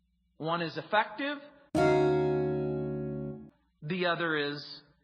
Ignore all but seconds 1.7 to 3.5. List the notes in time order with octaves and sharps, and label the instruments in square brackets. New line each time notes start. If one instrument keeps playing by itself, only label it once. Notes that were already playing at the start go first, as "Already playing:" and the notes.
[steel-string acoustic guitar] D2 C#4 F#4 [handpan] D#4 F5